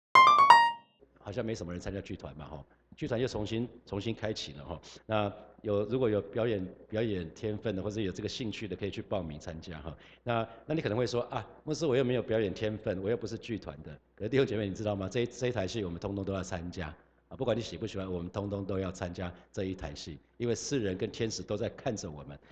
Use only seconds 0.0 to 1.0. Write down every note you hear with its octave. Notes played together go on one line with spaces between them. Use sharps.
C6
D6
C#6
A#5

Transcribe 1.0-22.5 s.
好像没什么人参加剧团嘛哈。剧团又重新重新开启了哈。那有如果有表演表演天分的，或者有这个兴趣的，可以去报名参加哈。那那你可能会说啊，牧师我又没有表演天分，我又不是剧团的。可是弟兄姐妹你知道吗？这这一台戏我们通通都要参加啊，不管你喜不喜欢，我们通通都要参加这一台戏，因为世人跟天使都在看着我们。